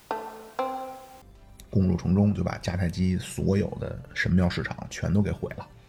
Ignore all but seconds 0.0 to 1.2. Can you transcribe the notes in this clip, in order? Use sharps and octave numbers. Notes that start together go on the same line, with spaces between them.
A3
C4